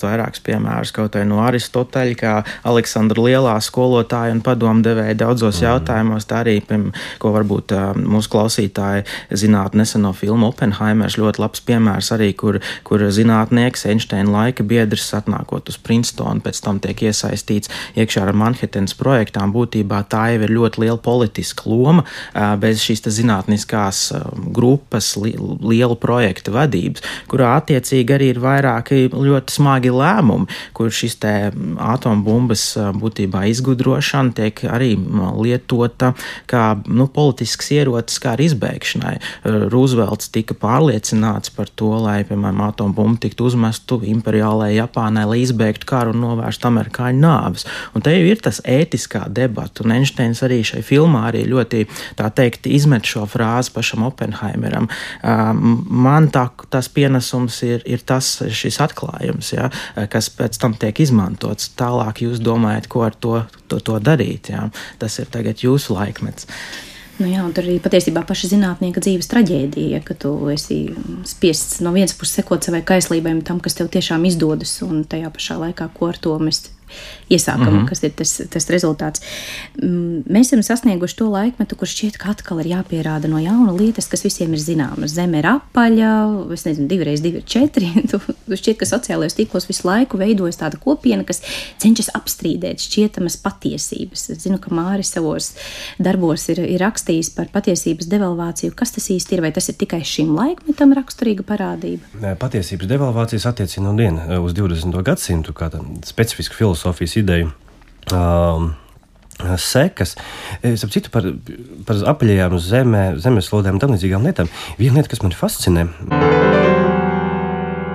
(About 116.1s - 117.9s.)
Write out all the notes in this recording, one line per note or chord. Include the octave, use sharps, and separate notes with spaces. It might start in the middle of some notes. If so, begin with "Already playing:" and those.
Already playing: E2 D3 C5
E2 A4
B4
G3 C5
D5
F#3 C5
F#3